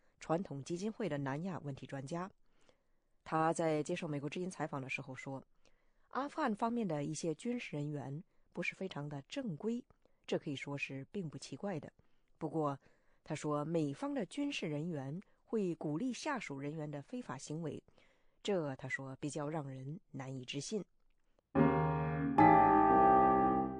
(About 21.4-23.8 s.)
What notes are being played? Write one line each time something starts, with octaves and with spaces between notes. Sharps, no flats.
D#2 C#3 A#3
A1 G#2 D#4 G4 G#5 A5 B6
C2